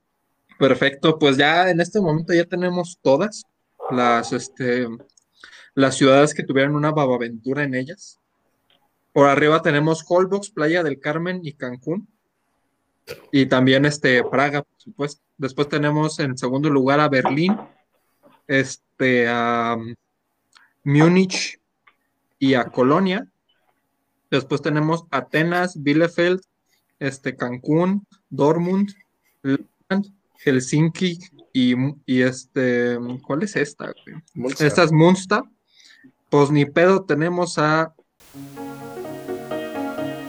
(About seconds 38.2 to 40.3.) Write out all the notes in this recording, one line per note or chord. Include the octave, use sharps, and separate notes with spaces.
C#3
A#3 C#4
A#3
F#4
C#3 D#4
A#3 F#4
A#3 D#4
A#3 C#4
C#3 D#4